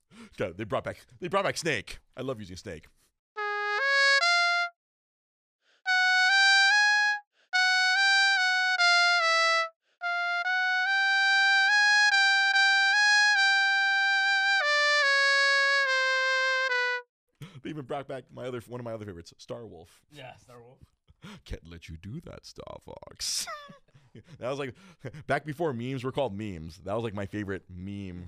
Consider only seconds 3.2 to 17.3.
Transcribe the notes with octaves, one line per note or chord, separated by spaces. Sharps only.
G#4
C#5
F5
F#5
G5
G#5
F#5
G5
F#5
F5
E5
F5
F#5
G5
G#5
G5
G5
G#5
G5
D5
C#5
C5
B4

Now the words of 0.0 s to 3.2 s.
God, they brought back they brought back Snake. I love using Snake.